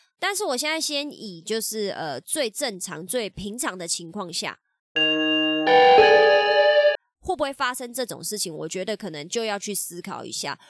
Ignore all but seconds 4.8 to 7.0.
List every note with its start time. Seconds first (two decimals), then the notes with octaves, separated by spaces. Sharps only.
4.96 D#3 G#6 F7
5.67 B4 F#5 G5 A6
5.98 G#4 A4 D5 G#6 D#7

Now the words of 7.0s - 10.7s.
会不会发生这种事情？我觉得可能就要去思考一下。